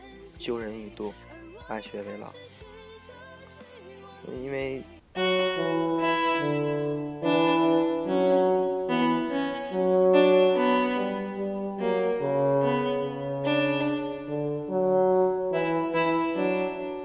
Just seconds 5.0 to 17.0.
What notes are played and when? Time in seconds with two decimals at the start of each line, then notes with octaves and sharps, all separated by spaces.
5.16 F#3 F#4
5.57 E3
5.99 E4
6.40 D3
7.23 E3 D4
8.06 F#3 C#4
8.89 E3 B3
9.30 C#4
9.73 F#3
10.13 D4
10.55 B3
10.97 G3
11.38 G3
11.79 F#3 A#3
12.21 C#3
12.62 B3
13.04 C#3
13.45 D4
14.29 D3
14.70 F#3
15.52 E3 E4
15.94 E3 E4
16.35 F#3 D4